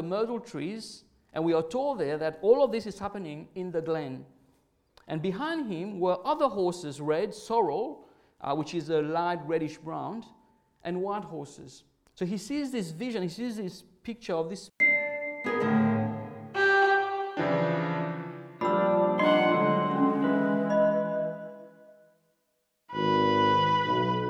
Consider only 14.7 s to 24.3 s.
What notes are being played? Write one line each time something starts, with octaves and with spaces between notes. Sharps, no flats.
D4 C7
B3 G#4 A#4
D#2 A2 D3
G4
C#3 E3 F3 D4
A#2 F3 G3 D4 B5 E6
D4 D#5 F#5 A#5 C6
D3 F#3 G#3
C#4
E3 B4
D#5 B5
G#1 B4
B1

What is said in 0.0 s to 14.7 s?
myrtle trees, and we are told there that all of this is happening in the glen. And behind him were other horses, red, sorrel, uh, which is a light reddish brown, and white horses. So he sees this vision, he sees this picture of this